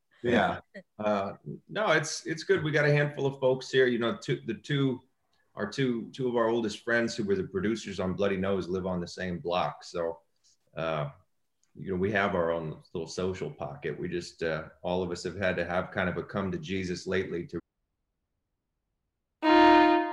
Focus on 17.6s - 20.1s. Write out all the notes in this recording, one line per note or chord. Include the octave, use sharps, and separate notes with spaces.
D#4 F4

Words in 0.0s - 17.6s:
Yeah. Uh, no, it's it's good. We got a handful of folks here. You know, two, the two our two two of our oldest friends who were the producers on Bloody Nose live on the same block. So, uh, you know, we have our own little social pocket. We just uh, all of us have had to have kind of a come to Jesus lately to